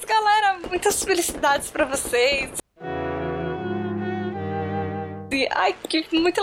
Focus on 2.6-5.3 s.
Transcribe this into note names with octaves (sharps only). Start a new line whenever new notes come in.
E2 C#3 E3 F#4
F#4
G#2 F3
F#4
G2 D#3 G4